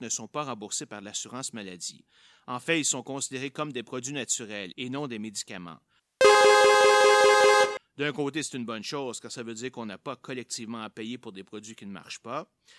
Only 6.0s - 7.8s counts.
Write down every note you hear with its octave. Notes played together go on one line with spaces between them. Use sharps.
G#4 C5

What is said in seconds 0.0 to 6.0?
ne sont pas remboursés par l'assurance maladie. En fait, ils sont considérés comme des produits naturels et non des médicaments.